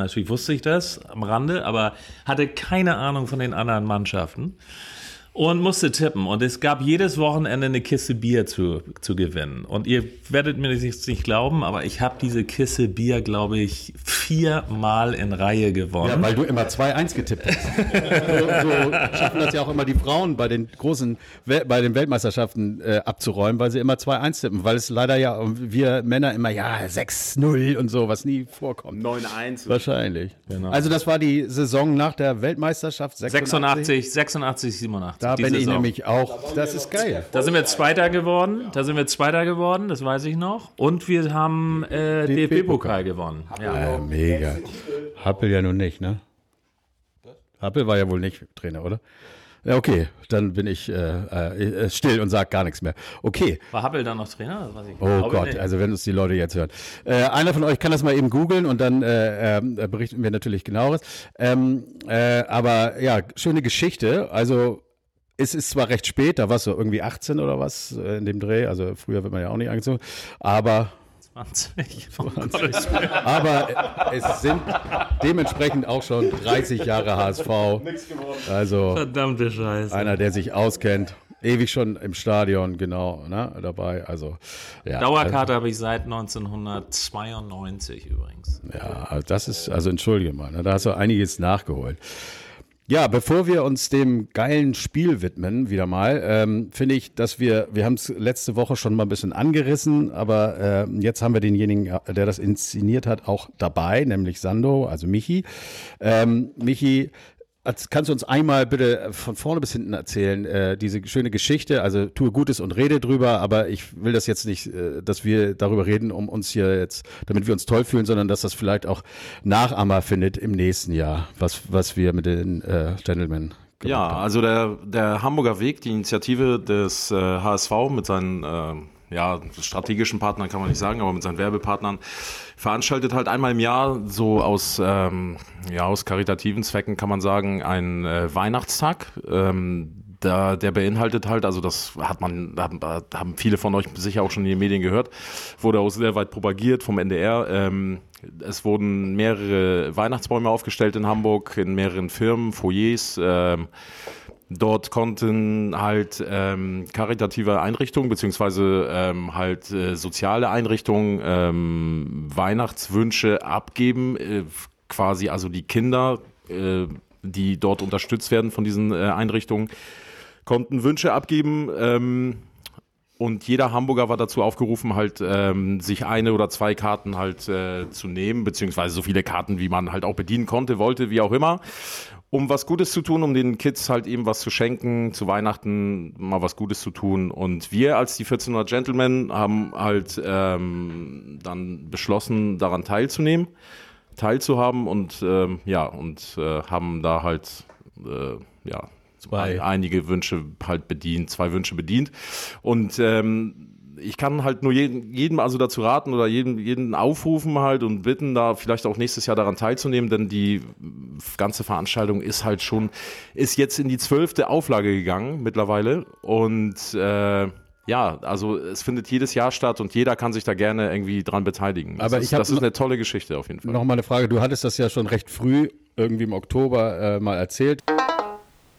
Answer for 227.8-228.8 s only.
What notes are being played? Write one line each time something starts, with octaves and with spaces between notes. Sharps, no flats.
D#3
C4
E4
G#3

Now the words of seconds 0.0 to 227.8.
Natürlich wusste ich das am Rande, aber hatte keine Ahnung von den anderen Mannschaften. Und musste tippen. Und es gab jedes Wochenende eine Kiste Bier zu, zu gewinnen. Und ihr werdet mir das jetzt nicht glauben, aber ich habe diese Kiste Bier, glaube ich, viermal in Reihe gewonnen. Ja, weil du immer 2-1 getippt hast. so, so schaffen das ja auch immer die Frauen bei den großen, Wel bei den Weltmeisterschaften äh, abzuräumen, weil sie immer 2-1 tippen, weil es leider ja, wir Männer immer, ja, 6-0 und so, was nie vorkommt. 9-1. Wahrscheinlich. Genau. Also das war die Saison nach der Weltmeisterschaft 86. 86, 86, 87. Da die bin ich Saison. nämlich auch. Das ist geil. Da sind wir Zweiter geworden. Da sind wir Zweiter geworden, das weiß ich noch. Und wir haben äh, DFB-Pokal gewonnen. Ja. Äh, mega. Happel ja nun nicht, ne? Happel war ja wohl nicht Trainer, oder? Ja, okay, dann bin ich äh, äh, still und sag gar nichts mehr. Okay. War Happel dann noch Trainer? Das weiß ich Oh Glaube Gott, nicht. also wenn uns die Leute jetzt hören. Äh, einer von euch kann das mal eben googeln und dann äh, ähm, äh, berichten wir natürlich genaueres. Ähm, äh, aber ja, schöne Geschichte. Also es ist zwar recht spät, da warst du irgendwie 18 oder was äh, in dem Dreh, also früher wird man ja auch nicht angezogen, aber 20. Oh Gott, aber äh, es sind dementsprechend auch schon 30 Jahre HSV. Also verdammte Scheiße. einer, der sich auskennt, ewig schon im Stadion, genau, ne, dabei. Also ja, Dauerkarte habe ich seit 1992 übrigens. Ja, also das ist, also entschuldige mal, ne, da hast du einiges nachgeholt. Ja, bevor wir uns dem geilen Spiel widmen, wieder mal, ähm, finde ich, dass wir, wir haben es letzte Woche schon mal ein bisschen angerissen, aber äh, jetzt haben wir denjenigen, äh, der das inszeniert hat, auch dabei, nämlich Sando, also Michi. Ähm, Michi, als- kannst du uns einmal bitte von vorne bis hinten erzählen, äh, diese schöne Geschichte, also tue Gutes und rede drüber, aber ich will das jetzt nicht, äh, dass wir darüber reden, um uns hier jetzt, damit wir uns toll fühlen, sondern dass das vielleicht auch Nachahmer findet im nächsten Jahr, was, was wir mit den äh, Gentlemen gemacht Ja, also der, der Hamburger Weg, die Initiative des äh, HSV mit seinen äh, ja, strategischen Partnern kann man nicht sagen, aber mit seinen Werbepartnern veranstaltet halt einmal im Jahr so aus, ähm, ja, aus karitativen Zwecken kann man sagen, einen äh, Weihnachtstag. Ähm, da, der beinhaltet halt, also das hat man, haben, haben viele von euch sicher auch schon in den Medien gehört, wurde auch sehr weit propagiert vom NDR. Ähm, es wurden mehrere Weihnachtsbäume aufgestellt in Hamburg, in mehreren Firmen, Foyers. Ähm, Dort konnten halt ähm, karitative Einrichtungen beziehungsweise ähm, halt äh, soziale Einrichtungen ähm, Weihnachtswünsche abgeben, äh, quasi also die Kinder, äh, die dort unterstützt werden von diesen äh, Einrichtungen, konnten Wünsche abgeben. Ähm, und jeder Hamburger war dazu aufgerufen, halt ähm, sich eine oder zwei Karten halt äh, zu nehmen, beziehungsweise so viele Karten, wie man halt auch bedienen konnte, wollte, wie auch immer um was Gutes zu tun, um den Kids halt eben was zu schenken, zu Weihnachten mal was Gutes zu tun. Und wir als die 1400 Gentlemen haben halt ähm, dann beschlossen, daran teilzunehmen, teilzuhaben und ähm, ja, und äh, haben da halt äh, ja Zwei. einige Wünsche halt bedient, zwei Wünsche bedient. Und ähm, ich kann halt nur jeden, jedem also dazu raten oder jeden, jeden aufrufen halt und bitten, da vielleicht auch nächstes Jahr daran teilzunehmen, denn die ganze Veranstaltung ist halt schon, ist jetzt in die zwölfte Auflage gegangen mittlerweile und äh, ja, also es findet jedes Jahr statt und jeder kann sich da gerne irgendwie dran beteiligen. Das Aber ist, ich das ist eine tolle Geschichte auf jeden Fall. Noch mal eine Frage. Du hattest das ja schon recht früh, irgendwie im Oktober, äh, mal erzählt.